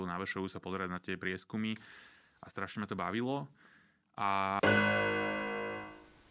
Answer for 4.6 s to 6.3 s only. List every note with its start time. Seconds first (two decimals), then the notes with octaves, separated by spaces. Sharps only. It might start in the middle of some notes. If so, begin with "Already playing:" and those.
4.63 G#1 F#6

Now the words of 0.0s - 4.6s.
na VŠVU sa pozerať na tie prieskumy a strašne ma to bavilo. A